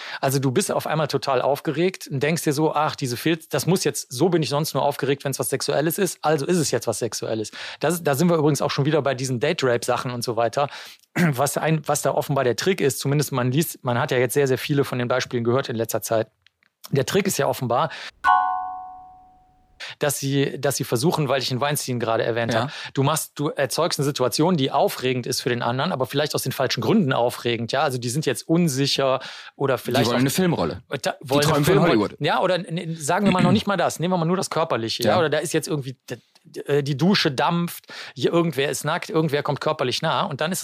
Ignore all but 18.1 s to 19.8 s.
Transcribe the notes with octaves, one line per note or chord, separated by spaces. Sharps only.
F#5 G#5 A#5 C6 C#6 F#6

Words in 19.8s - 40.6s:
dass sie, dass sie versuchen, weil ich den Weinstein gerade erwähnt ja. habe, du machst, du erzeugst eine Situation, die aufregend ist für den anderen, aber vielleicht aus den falschen Gründen aufregend. Ja, also die sind jetzt unsicher oder vielleicht. Die wollen auch, eine Filmrolle. Da, wollen die träumen Filmrolle. Hollywood. Ja, oder sagen wir mal noch nicht mal das. Nehmen wir mal nur das Körperliche. Ja, ja oder da ist jetzt irgendwie äh, die Dusche dampft, hier irgendwer ist nackt, irgendwer kommt körperlich nah und dann ist